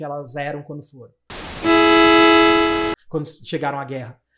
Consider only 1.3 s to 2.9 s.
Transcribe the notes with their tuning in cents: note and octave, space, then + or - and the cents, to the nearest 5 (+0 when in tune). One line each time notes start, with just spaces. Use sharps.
E4 +10 G#4 +30